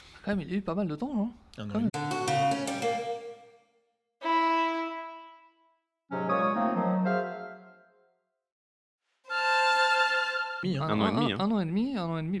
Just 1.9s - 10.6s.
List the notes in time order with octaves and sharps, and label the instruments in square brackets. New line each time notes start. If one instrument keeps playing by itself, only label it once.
[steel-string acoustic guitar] D3
F#4
C#3
C#4
G3
A#3
[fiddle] E4
[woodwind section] G#2 C3 F#3 C#4
A#2 G#3 C#5 C#6 D#6
F3 A3 A#3 C4 D#4
D#3 F3 F#3
F#4 G#4 C5 E5 F5
[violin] C5 A5 [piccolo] F6